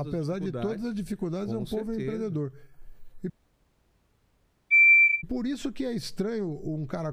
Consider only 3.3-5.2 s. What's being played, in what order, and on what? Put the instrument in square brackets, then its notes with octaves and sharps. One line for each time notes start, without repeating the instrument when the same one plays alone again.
[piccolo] D7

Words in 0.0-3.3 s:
as Apesar de dificuldades. todas as dificuldades, é um povo certeza. empreendedor. E